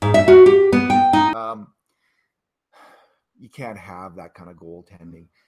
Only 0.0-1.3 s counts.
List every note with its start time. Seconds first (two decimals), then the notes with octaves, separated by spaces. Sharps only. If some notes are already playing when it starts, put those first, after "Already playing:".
0.02 G#2
0.14 E5
0.28 F#4
0.46 G4
0.72 B3
0.90 G5
1.13 D#4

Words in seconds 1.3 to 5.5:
Um, you can't have that kind of goaltending.